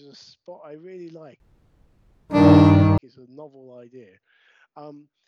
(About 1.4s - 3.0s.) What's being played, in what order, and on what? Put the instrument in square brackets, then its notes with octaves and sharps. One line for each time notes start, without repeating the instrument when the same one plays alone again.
[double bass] G2 D#3 [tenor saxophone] D4